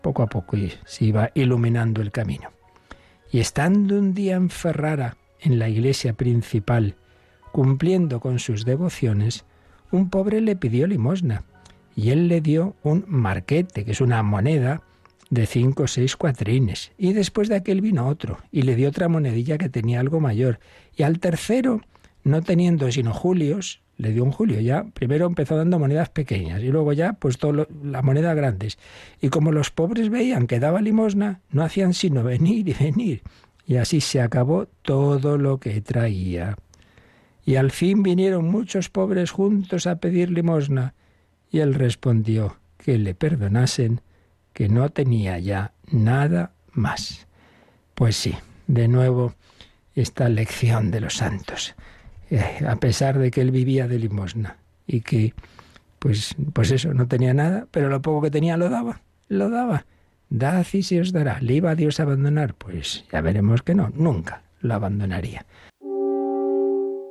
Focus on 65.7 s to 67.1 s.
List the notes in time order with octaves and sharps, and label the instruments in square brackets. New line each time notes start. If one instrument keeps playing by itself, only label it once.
[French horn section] C#4 G4